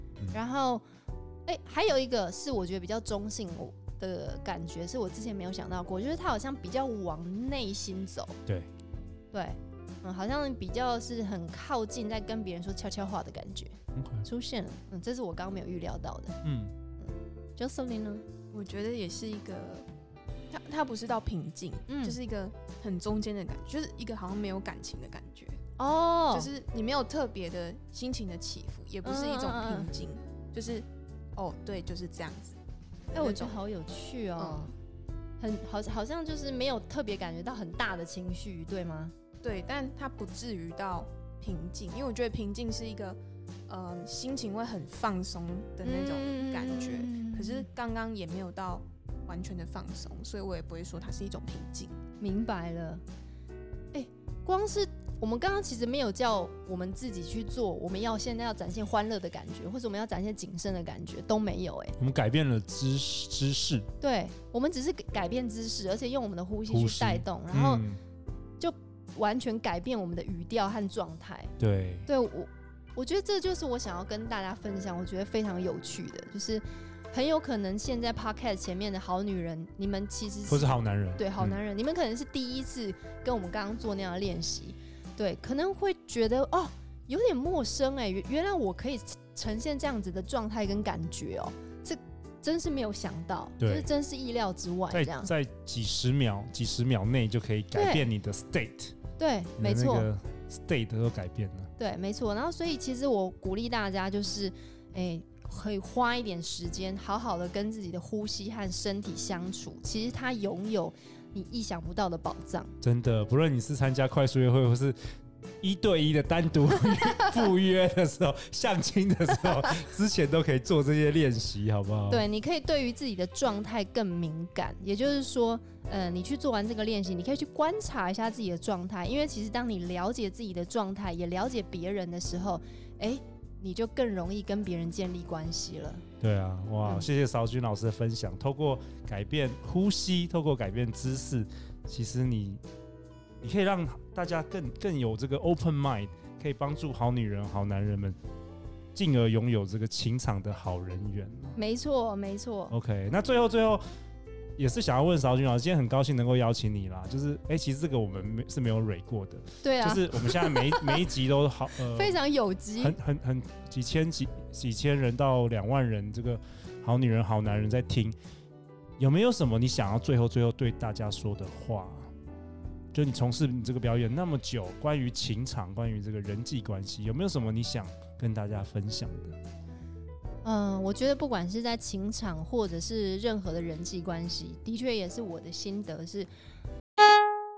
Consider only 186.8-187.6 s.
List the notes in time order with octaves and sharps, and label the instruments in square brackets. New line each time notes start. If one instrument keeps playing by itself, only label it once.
[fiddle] G#4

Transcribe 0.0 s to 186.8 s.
嗯、然后。哎、欸，还有一个是我觉得比较中性的感觉，是我之前没有想到过，就是他好像比较往内心走。对，对，嗯，好像比较是很靠近，在跟别人说悄悄话的感觉.出现了。嗯，这是我刚刚没有预料到的。嗯，Josephine 呢？我觉得也是一个，他他不是到平静，嗯就是一个很中间的感觉，就是一个好像没有感情的感觉，哦，就是你没有特别的心情的起伏，也不是一种平静，就是哦，对，就是这样子。哎、我觉得好有趣哦，很好，好像就是没有特别感觉到很大的情绪，对吗？对，但它不至于到平静，因为我觉得平静是一个，呃，心情会很放松的那种感觉。嗯、可是刚刚也没有到完全的放松，所以我也不会说它是一种平静。明白了。哎，光是我们刚刚其实没有叫我们自己去做，我们要现在要展现欢乐的感觉，或者我们要展现谨慎的感觉都没有。哎，我们改变了姿姿势，对，我们只是改变姿势，而且用我们的呼吸去带动，然后。就完全改变我们的语调和状态。对，对我，我觉得这就是我想要跟大家分享，我觉得非常有趣的，就是 很有可能现在 Podcast 前面的好女人，你们其实是不是好男人，对，好男人，嗯、你们可能是第一次跟我们刚刚做那样的练习，对，可能会觉得哦，有点陌生哎，原来我可以呈现这样子的状态跟感觉哦，这 真是没有想到，对就是真是意料之外，这样在，在几十秒、几十秒内就可以改变你的 state。对，没错，state 都改变了。对，没错。然后，所以其实我鼓励大家，就是，哎，可以花一点时间，好好的跟自己的呼吸和身体相处。其实它拥有你意想不到的宝藏。真的，不论你是参加快速约会，或是一对一的单独赴约的时候、相亲的时候，之前都可以做这些练习，好不好？对，你可以对于自己的状态更敏感。也就是说，呃，你去做完这个练习，你可以去观察一下自己的状态，因为其实当你了解自己的状态，也了解别人的时候，哎，你就更容易跟别人建立关系了。对啊，哇，嗯、谢谢邵军老师的分享。透过改变呼吸，透过改变姿势，其实你。你可以让大家更更有这个 open mind，可以帮助好女人、好男人们，进而拥有这个情场的好人缘。没错，没错。OK，那最后最后 也是想要问邵军老师，今天很高兴能够邀请你啦。就是，哎、欸，其实这个我们没是没有蕊过的。对啊。就是我们现在每每一集都好， 呃，非常有机，很很很几千几几千人到两万人，这个好女人、好男人在听，有没有什么你想要最后最后对大家说的话？就你从事你这个表演那么久，关于情场，关于这个人际关系，有没有什么你想跟大家分享的？嗯，我觉得不管是在情场，或者是任何的人际关系，的确也是我的心得，是